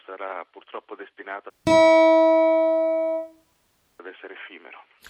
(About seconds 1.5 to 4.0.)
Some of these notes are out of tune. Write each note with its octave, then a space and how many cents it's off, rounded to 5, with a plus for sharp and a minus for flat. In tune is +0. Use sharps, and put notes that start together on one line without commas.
E4 -30